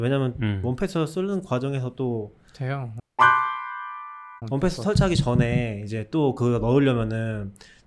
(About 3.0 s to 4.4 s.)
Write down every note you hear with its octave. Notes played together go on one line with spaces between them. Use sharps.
A5 B5 C6 D6 F#6 G6